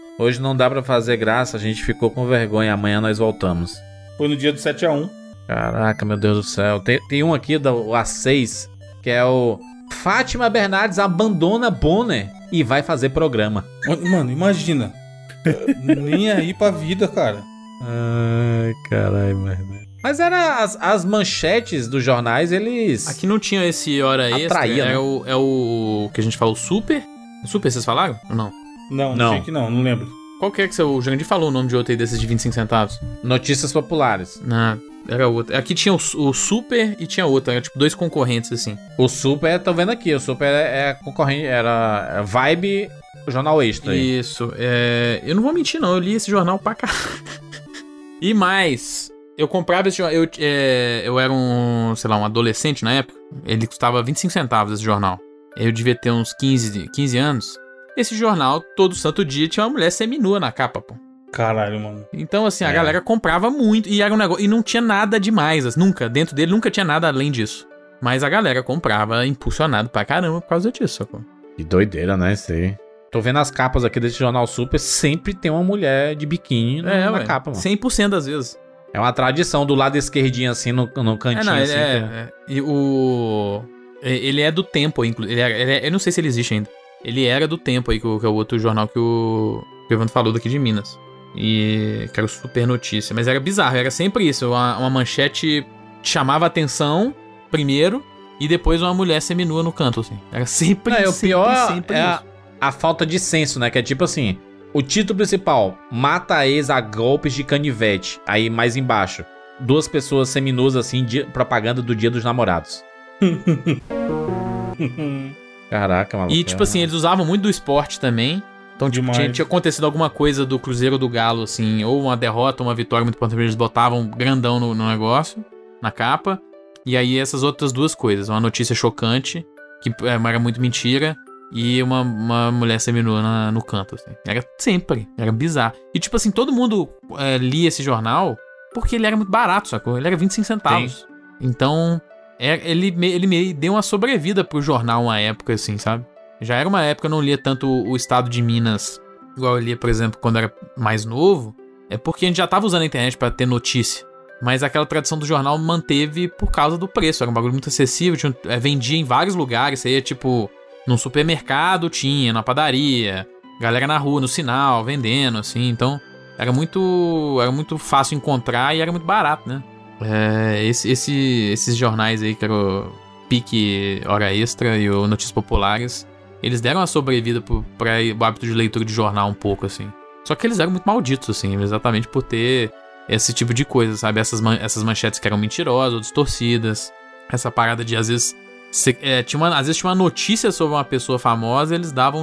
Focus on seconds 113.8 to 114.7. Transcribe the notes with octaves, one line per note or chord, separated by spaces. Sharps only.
A#3 C#4
D#3 A#3
A#2 F#3
A#2